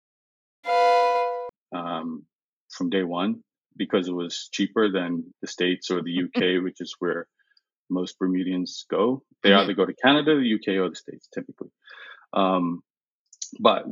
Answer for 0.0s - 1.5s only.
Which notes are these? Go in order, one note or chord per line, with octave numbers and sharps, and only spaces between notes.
B4 F5